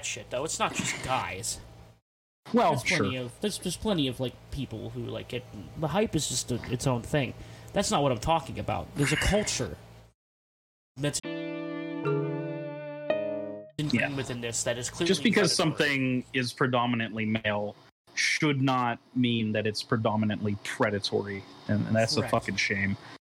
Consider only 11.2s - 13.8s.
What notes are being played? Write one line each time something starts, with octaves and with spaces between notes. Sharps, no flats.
E3 D4
D3 G#4 D6
G#2 D#5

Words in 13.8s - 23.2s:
ingrained Yeah. within this that is clearly Just because something is predominantly male should not mean that it's predominantly predatory, and, and that's Correct. a fucking shame.